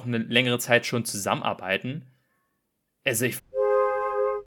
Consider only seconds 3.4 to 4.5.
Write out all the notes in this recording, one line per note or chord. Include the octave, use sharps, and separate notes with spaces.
G#4 C5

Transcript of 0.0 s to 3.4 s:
eine längere Zeit schon zusammenarbeiten. Also ich